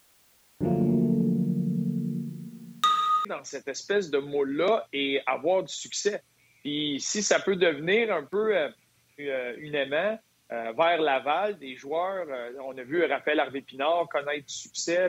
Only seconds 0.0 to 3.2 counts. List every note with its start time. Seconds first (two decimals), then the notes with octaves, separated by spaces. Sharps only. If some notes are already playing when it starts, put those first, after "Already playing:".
0.61 D3 F3 F#3 A3 A#3
2.84 D#6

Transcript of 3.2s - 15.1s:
dans cette espèce de moule-là et avoir du succès. Puis si ça peut devenir un peu euh, euh, une aimant euh, vers Laval, des joueurs, on a vu Raphaël Harvey-Pinard connaître du succès,